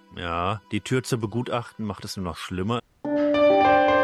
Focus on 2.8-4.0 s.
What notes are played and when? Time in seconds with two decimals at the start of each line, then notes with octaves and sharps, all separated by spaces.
3.05 D4
3.34 D5
3.50 G4
3.61 D5
3.65 C5
3.88 C5